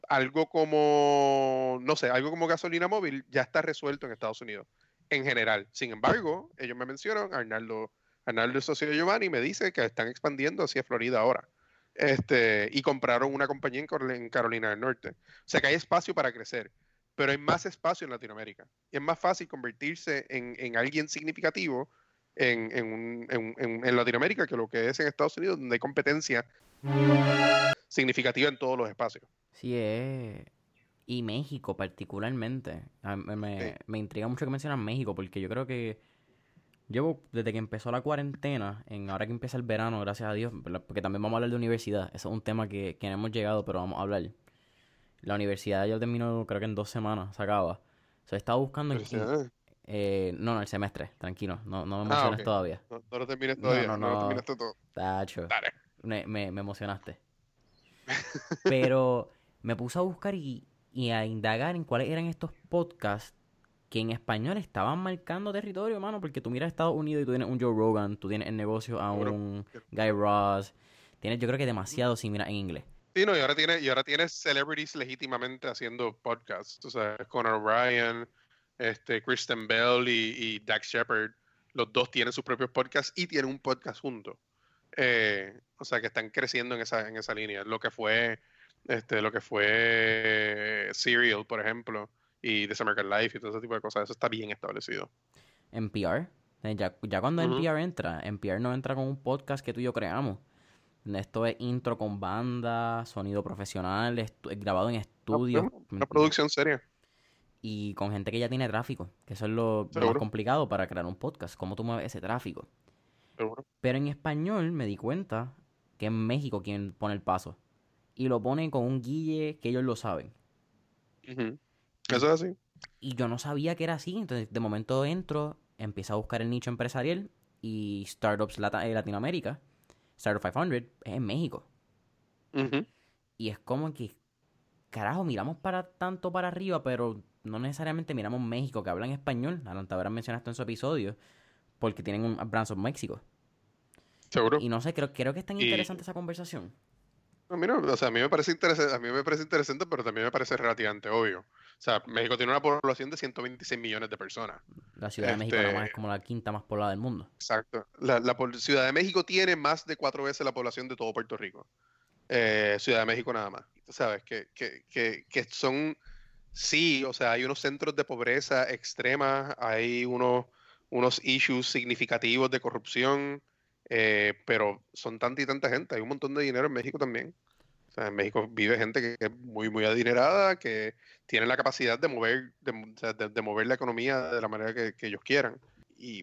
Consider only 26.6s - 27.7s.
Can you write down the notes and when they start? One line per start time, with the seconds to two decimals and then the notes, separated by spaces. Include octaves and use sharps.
26.82 C#3 D4
27.18 E5 G#5 F6